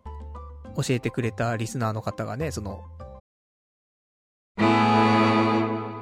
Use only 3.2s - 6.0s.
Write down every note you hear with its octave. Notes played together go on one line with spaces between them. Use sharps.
A2 A3 B3 E4 G#4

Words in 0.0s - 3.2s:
教えてくれたリスナーの方がね、その、